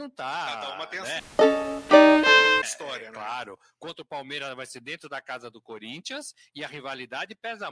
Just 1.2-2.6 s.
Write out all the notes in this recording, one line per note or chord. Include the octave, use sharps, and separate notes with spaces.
C#4 A4 D#5
D#4 G4 D5
A4 C5